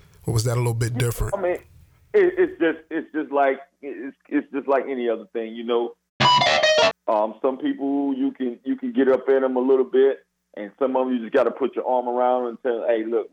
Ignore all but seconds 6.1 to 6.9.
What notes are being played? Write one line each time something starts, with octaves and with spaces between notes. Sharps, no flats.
C#2 B5
D#5 F5
D#5
A#4 E5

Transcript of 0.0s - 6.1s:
or was that a little bit different? I mean, it, it's just it's just like it's it's just like any other thing, you know.